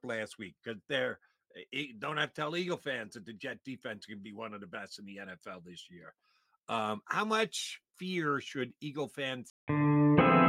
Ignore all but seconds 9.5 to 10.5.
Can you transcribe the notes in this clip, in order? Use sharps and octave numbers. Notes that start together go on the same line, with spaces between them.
D3
F3 B3 C4 G#4 E5